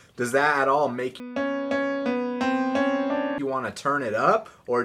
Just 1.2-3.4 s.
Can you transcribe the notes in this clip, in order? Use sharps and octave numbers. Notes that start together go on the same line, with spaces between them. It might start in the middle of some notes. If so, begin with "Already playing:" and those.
Already playing: B3
C#4
C#4
B3
C4
C#4
D4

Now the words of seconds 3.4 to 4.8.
you want to turn it up, or